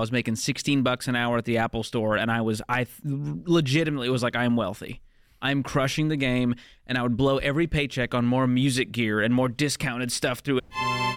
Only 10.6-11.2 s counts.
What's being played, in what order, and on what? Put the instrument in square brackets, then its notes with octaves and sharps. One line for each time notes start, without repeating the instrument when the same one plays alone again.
[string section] B2 G3 A5 C6